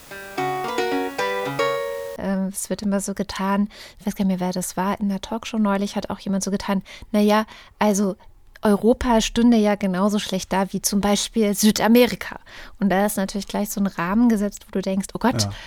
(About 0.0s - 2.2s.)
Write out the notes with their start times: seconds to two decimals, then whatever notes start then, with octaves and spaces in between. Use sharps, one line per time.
0.11 G3
0.37 C#3 F#4
0.64 A#3 B4
0.78 F#4 A#4
0.91 C#4
1.18 G3 G4 B4
1.45 C#3
1.59 A#4 C#5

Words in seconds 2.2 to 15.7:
Ähm, es wird immer so getan, ich weiß gar nicht mehr, wer das war, in der Talkshow neulich hat auch jemand so getan, naja, also Europa stünde ja genauso schlecht da wie zum Beispiel Südamerika. Und da ist natürlich gleich so ein Rahmen gesetzt, wo du denkst, oh Gott, ja.